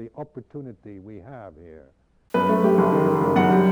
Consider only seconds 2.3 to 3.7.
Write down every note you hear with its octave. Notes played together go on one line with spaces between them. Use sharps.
F#2 B4
A3
A3 G4
F#1
D#3
D#3
F#1
F#2 F#5
G3